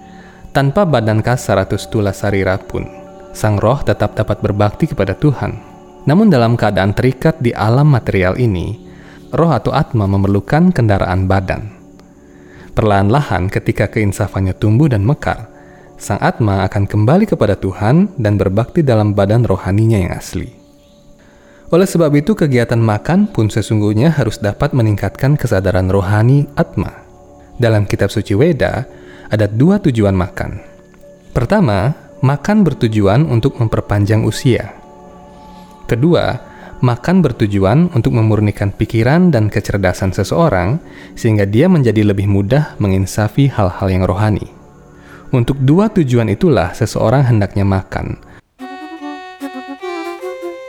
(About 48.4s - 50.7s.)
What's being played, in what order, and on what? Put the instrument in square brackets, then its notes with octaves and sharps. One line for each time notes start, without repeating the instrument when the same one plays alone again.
[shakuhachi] C4 [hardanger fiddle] F#4
[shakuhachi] C#4
D#4
E4
[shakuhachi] D4 [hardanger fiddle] F#4
[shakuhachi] C#4 [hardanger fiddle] F#4
[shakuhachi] C4
C#4
[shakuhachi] F#4 [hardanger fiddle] G4
[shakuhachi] F4
E4
F4
[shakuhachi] F#4 [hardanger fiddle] C5
[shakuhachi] F4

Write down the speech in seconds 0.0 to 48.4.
Tanpa badan kasar atau stula sarira pun, sang roh tetap dapat berbakti kepada Tuhan. Namun dalam keadaan terikat di alam material ini, roh atau atma memerlukan kendaraan badan. Perlahan-lahan ketika keinsafannya tumbuh dan mekar, sang atma akan kembali kepada Tuhan dan berbakti dalam badan rohaninya yang asli. Oleh sebab itu, kegiatan makan pun sesungguhnya harus dapat meningkatkan kesadaran rohani atma. Dalam kitab suci Weda, ada dua tujuan makan. Pertama, makan bertujuan untuk memperpanjang usia. Kedua, makan bertujuan untuk memurnikan pikiran dan kecerdasan seseorang sehingga dia menjadi lebih mudah menginsafi hal-hal yang rohani. Untuk dua tujuan itulah seseorang hendaknya makan,